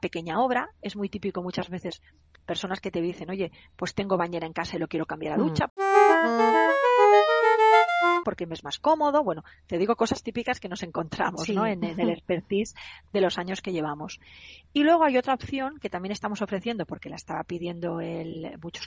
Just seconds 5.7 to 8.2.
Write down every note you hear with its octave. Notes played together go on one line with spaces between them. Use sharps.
G4
G#4
E4
A#3
A4
E4
C#5
B4
G#4
D#5
A#4
A4
A4
F5
F5
F4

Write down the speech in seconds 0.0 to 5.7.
pequeña obra. Es muy típico muchas veces personas que te dicen, oye, pues tengo bañera en casa y lo quiero cambiar a ducha mm.